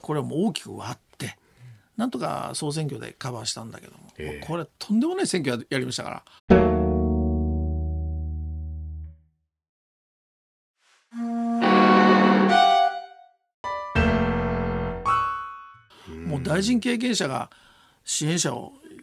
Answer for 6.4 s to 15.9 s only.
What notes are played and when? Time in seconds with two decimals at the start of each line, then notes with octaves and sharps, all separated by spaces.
6.50 D#2 F#3 A3 A#3
11.13 A#3
11.63 G2 D#3 F#4
12.48 G4 F5 F#5
13.64 D5 B5
13.95 F1 A3 A#3 G6 E7
15.06 C#6 D#6 E6 F#6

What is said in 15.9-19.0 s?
ら、もう大臣経験者が支援者を